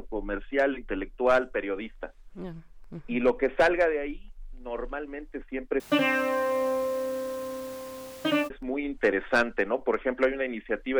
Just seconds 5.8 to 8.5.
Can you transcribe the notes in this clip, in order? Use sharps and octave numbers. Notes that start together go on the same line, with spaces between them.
D4
C4
D#4
D4